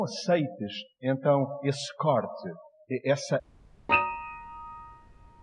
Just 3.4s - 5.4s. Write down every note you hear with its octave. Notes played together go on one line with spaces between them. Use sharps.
A#5 D#6 D#7 E7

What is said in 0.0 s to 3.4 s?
aceites, então, esse corte, essa